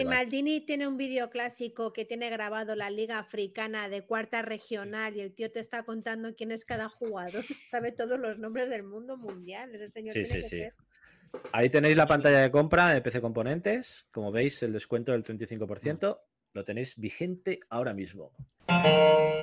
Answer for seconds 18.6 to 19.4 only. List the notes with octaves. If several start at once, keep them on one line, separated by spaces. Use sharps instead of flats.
F3
D#3